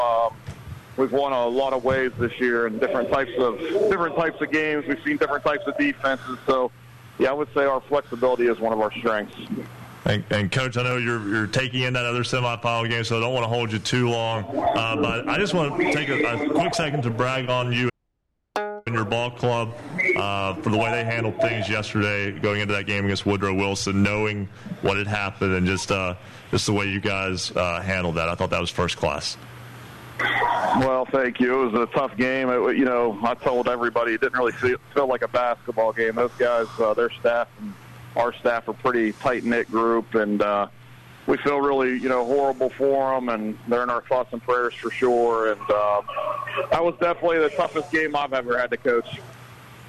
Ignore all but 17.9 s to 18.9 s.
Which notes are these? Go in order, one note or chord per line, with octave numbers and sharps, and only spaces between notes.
G#3